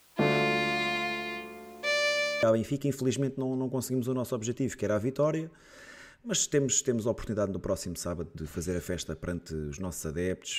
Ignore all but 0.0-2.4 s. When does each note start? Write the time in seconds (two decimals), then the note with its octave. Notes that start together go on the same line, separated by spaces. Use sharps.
0.18 D2 D3 A3 D4 F4
1.84 D5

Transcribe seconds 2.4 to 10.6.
ao Benfica. Infelizmente não, não conseguimos o nosso objetivo, que era a vitória, mas temos, temos a oportunidade no próximo sábado de fazer a festa perante os nossos adeptos,